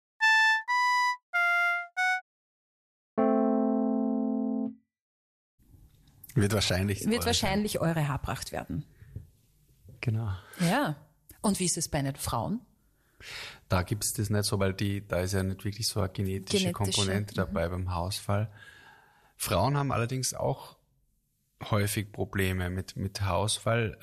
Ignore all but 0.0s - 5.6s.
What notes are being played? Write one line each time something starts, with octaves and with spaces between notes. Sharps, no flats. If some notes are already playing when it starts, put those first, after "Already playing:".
A5
B5
F5
F#5
A3 C4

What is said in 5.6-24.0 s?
Wird wahrscheinlich. wird wahrscheinlich eure Haarpracht werden. Genau. Ja. Und wie ist es bei den Frauen? Da gibt's das nicht so, weil die, da ist ja nicht wirklich so eine genetische, Genetische, Komponente dabei beim Haarausfall. Frauen haben allerdings auch häufig Probleme mit, mit Haarausfall.